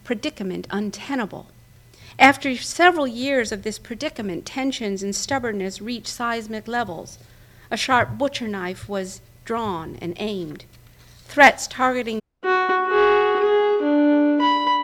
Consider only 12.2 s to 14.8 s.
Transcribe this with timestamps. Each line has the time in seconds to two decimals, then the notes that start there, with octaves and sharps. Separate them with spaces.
12.44 F#4
12.87 F#4 G#4
13.39 G#4
13.83 D4
14.42 B5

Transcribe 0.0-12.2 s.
predicament untenable. After several years of this predicament, tensions and stubbornness reached seismic levels. A sharp butcher knife was drawn and aimed. Threats targeting